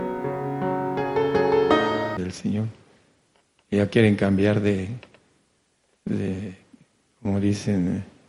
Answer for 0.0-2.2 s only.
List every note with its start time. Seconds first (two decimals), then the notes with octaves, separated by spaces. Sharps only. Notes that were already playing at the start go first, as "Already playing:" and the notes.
Already playing: C#3 F#3 B3
0.24 C#3
0.61 F#3
0.97 C#3 G#4
1.16 A4
1.34 F#3 G#4
1.52 A4
1.70 A2 D#4 D#5